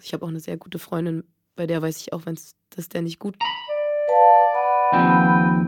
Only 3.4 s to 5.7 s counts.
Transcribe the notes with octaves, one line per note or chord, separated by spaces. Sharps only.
A#5 B5
D5
B4 F5 A5
B4 F#5
D#2 F3 C4 G5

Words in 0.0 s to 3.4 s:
Ich habe auch eine sehr gute Freundin, bei der weiß ich auch, wenn es dass der nicht gut